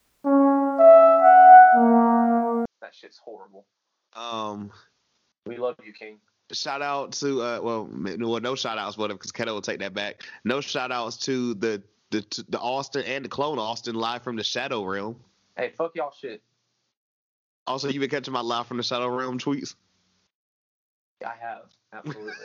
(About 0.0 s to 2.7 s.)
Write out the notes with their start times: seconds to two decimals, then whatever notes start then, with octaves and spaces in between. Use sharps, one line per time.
0.25 C#4
0.79 E5
1.22 F#5
1.75 A#3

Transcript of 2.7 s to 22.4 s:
That shit's horrible. Um, We love you, King. shout out to uh, well, well, no shout outs, but because Keto will take that back. No shout outs to the the to the Austin and the clone Austin live from the Shadow Realm. Hey, fuck y'all shit. Also, you've been catching my live from the Shadow Realm tweets. I have absolutely.